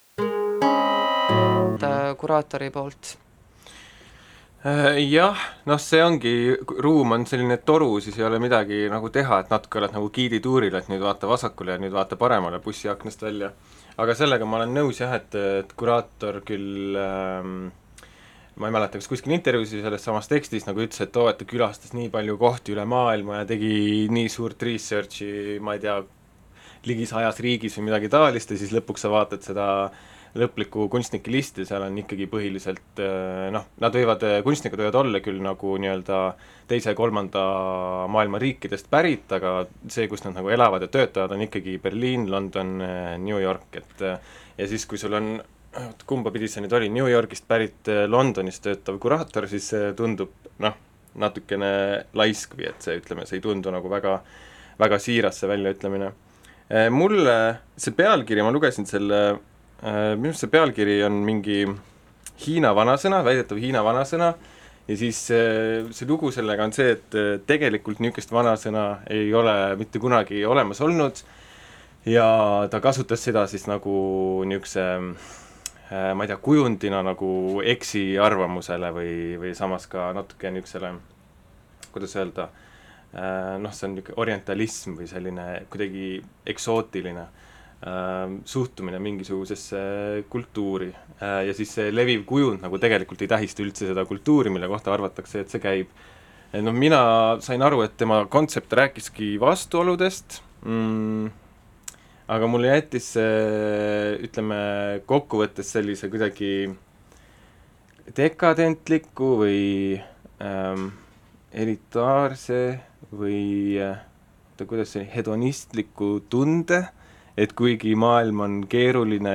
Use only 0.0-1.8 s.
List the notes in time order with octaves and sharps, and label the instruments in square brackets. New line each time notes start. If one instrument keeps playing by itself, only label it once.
[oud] G#3 A#4
[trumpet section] C4 D#5 B5 [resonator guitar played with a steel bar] C#4
[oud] A2 E4 [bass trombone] F#3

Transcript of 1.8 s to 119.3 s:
-hmm. äh, kuraatori poolt jah, noh, see ongi, ruum on selline toru, siis ei ole midagi nagu teha, et natuke oled nagu giidituuril, et nüüd vaata vasakule ja nüüd vaata paremale bussiaknast välja. aga sellega ma olen nõus jah, et, et kuraator küll ähm, ma ei mäleta, kas kuskil intervjuus või selles samas tekstis nagu ütles, et oo, et ta külastas nii palju kohti üle maailma ja tegi nii suurt research'i, ma ei tea, ligi sajas riigis või midagi taolist ja siis lõpuks sa vaatad seda äh, lõplikku kunstnike listi, seal on ikkagi põhiliselt äh, noh, nad võivad, äh, kunstnikud võivad olla küll nagu nii-öelda teise-kolmanda maailma riikidest pärit, aga see, kus nad nagu elavad ja töötavad, on ikkagi Berliin, London, äh, New York, et ja siis, kui sul on kumba pidi see nüüd oli, New Yorgist pärit Londonis töötav kuraator, siis see tundub noh, natukene laisk või et see, ütleme, see ei tundu nagu väga, väga siiras, see väljaütlemine. mulle see pealkiri, ma lugesin selle minu arust see pealkiri on mingi Hiina vanasõna, väidetav Hiina vanasõna, ja siis äh, see lugu sellega on see, et äh, tegelikult niisugust vanasõna ei ole mitte kunagi olemas olnud ja ta kasutas seda siis nagu niisuguse ma ei tea, kujundina nagu eksiarvamusele või, või samas ka natuke niisugusele, kuidas öelda, noh, see on niisugune orientalism või selline kuidagi eksootiline. äh, suhtumine mingisugusesse kultuuri äh, ja siis see leviv kujund nagu tegelikult ei tähista üldse seda kultuuri, mille kohta arvatakse, et see käib. noh, mina sain aru, et tema kontsept rääkiski vastuoludest mm,, aga mulle jättis see, ütleme, kokkuvõttes sellise kuidagi dekadentliku või ähm, elitaarse või oota, kuidas see, hedonistliku tunde et kuigi maailm on keeruline